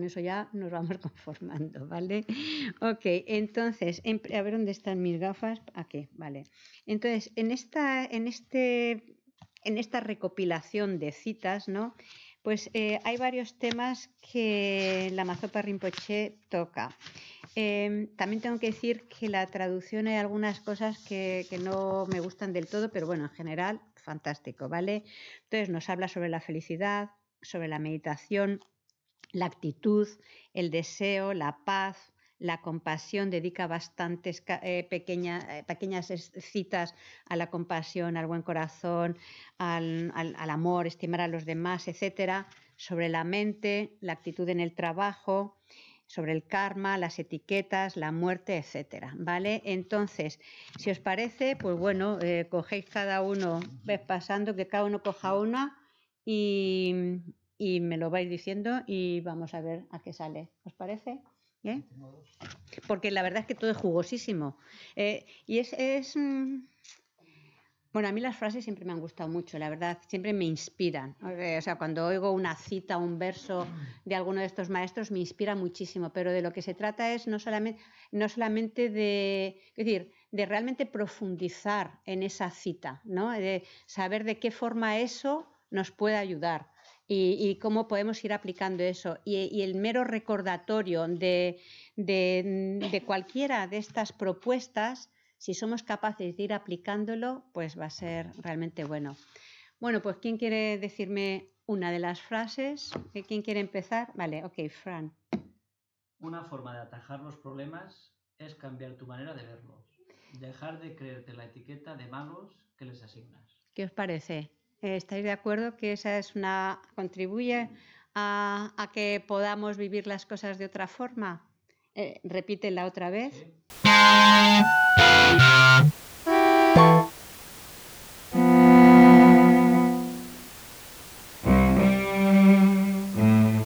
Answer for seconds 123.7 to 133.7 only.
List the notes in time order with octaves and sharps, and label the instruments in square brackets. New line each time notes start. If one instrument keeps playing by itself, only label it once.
[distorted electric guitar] G#3 [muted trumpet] C5 [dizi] A5
[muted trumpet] F#5
[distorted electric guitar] F2 B4 [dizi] F5
[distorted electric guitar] C3 [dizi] F6
[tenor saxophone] E4 [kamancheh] F#4 G4
[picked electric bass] E3 [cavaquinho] F4 A4 C#6
[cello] F3 B3
[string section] C2
G3
A2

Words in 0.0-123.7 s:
eso ya nos vamos conformando, ¿vale? Ok, entonces, a ver dónde están mis gafas. Aquí, vale. Entonces, en esta, en este, en esta recopilación de citas, ¿no? Pues eh, hay varios temas que la Mazopa Rinpoche toca. Em, también tengo que decir que la traducción hay algunas cosas que, no me gustan del todo, pero bueno, en general, fantástico, ¿vale? Entonces nos habla sobre la felicidad, sobre la meditación, la actitud, el deseo, la paz, la compasión, dedica bastantes eh, eh, pequeñas citas a la compasión, al buen corazón, al, amor, estimar a los demás, etcétera, sobre la mente, la actitud en el trabajo, sobre el karma, las etiquetas, la muerte, etcétera. ¿Vale? Entonces, si os parece, pues bueno, eh, cogéis cada uno, ves pasando, que cada uno coja una y, y me lo vais diciendo y vamos a ver a qué sale. ¿Os parece? ¿Eh? Porque la verdad es que todo es jugosísimo. Eh, y es, es, mm, Bueno, a mí las frases siempre me han gustado mucho, la verdad, siempre me inspiran. O sea, cuando oigo una cita, un verso de alguno de estos maestros, me inspira muchísimo. Pero de lo que se trata es no solamente, de. Es decir, de realmente profundizar en esa cita, ¿no? De saber de qué forma eso nos puede ayudar y, cómo podemos ir aplicando eso. Y, el mero recordatorio de, cualquiera de estas propuestas, si somos capaces de ir aplicándolo, pues va a ser realmente bueno. Bueno, pues ¿quién quiere decirme una de las frases? ¿Quién quiere empezar? Vale, ok, Fran. Una forma de atajar los problemas es cambiar tu manera de verlos. Dejar de creerte la etiqueta de malos que les asignas. ¿Qué os parece? ¿Estáis de acuerdo que esa es una contribuye a, que podamos vivir las cosas de otra forma? Eh, repítela otra vez.